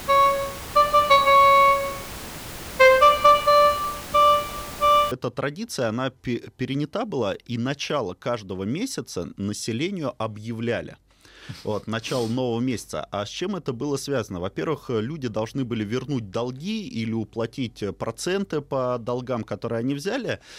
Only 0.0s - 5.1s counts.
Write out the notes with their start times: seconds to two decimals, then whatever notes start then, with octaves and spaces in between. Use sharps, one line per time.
0.09 C#5
0.76 D5
0.94 D5
1.10 C#5
1.27 C#5
2.80 C5
3.01 D5
3.24 D5
3.47 D5
4.14 D5
4.82 D5